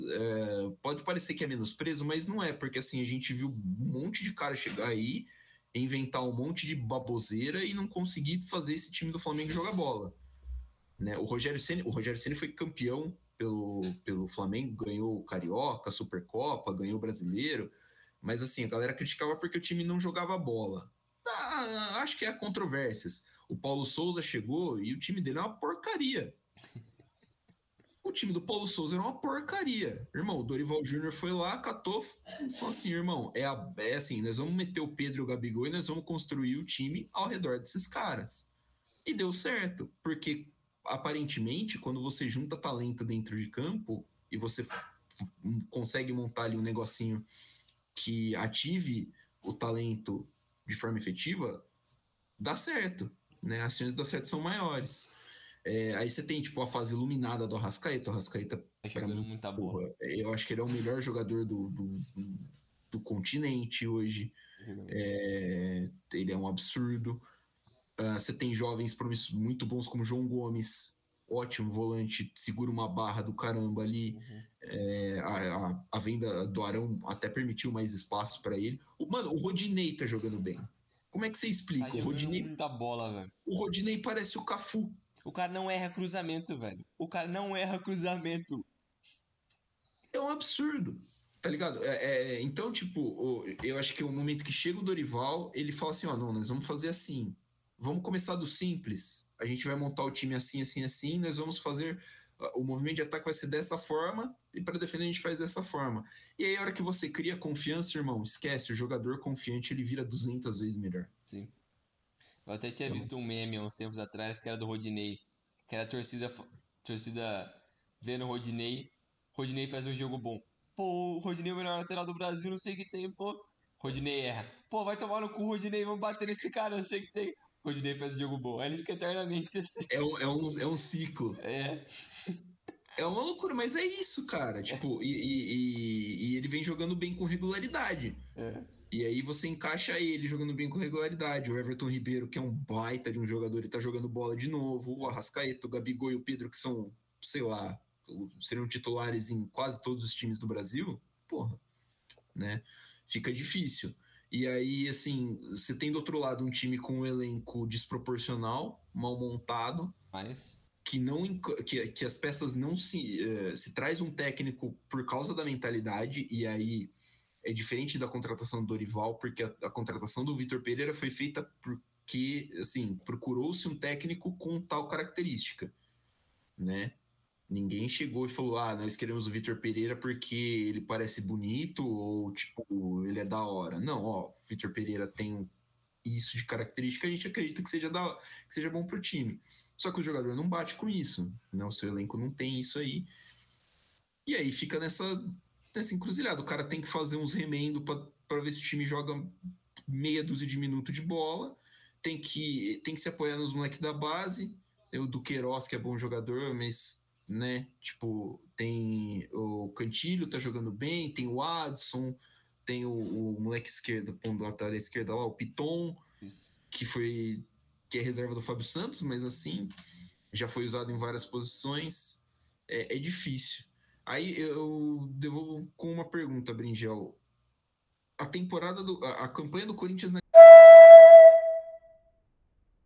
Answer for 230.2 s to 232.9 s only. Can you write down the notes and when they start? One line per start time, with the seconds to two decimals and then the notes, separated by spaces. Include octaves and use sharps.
230.36 E5